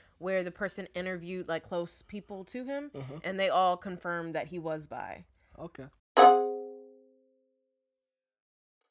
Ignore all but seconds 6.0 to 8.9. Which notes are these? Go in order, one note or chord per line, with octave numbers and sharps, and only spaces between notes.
C4 G#4 F#5